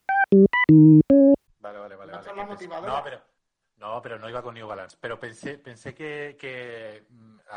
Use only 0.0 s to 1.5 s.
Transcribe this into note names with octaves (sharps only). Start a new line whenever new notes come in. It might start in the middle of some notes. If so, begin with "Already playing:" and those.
G5
G3
B5
D#3
C#4